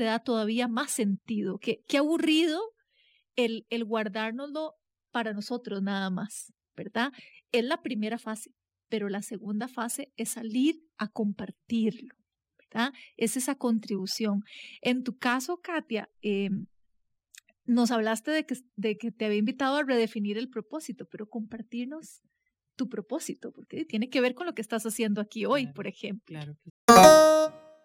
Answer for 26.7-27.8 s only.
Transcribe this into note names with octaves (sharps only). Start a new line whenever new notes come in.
A#3
F#3
D#4